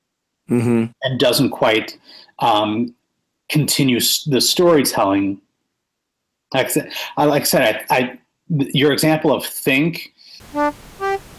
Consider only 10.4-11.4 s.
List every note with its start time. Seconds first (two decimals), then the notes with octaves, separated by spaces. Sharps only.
10.54 D4
11.01 G4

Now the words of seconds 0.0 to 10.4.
Mm-hmm. and doesn't quite um, continue the storytelling. Like I said, like I, said I, I, your example of think